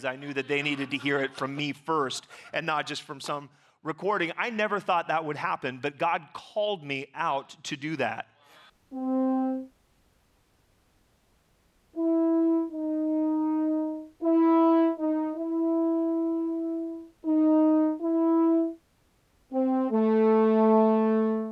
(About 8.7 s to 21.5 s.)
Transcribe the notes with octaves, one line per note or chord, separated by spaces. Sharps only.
C4
E4
D#4
E4
D#4
E4
D#4
E4
C4
A3